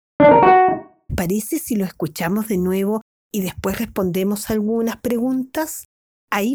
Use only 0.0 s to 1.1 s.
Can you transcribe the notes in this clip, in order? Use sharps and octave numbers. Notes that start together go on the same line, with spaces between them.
D4
A#4
F#4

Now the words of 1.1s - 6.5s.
parece si lo escuchamos de nuevo y después respondemos algunas preguntas? Ahí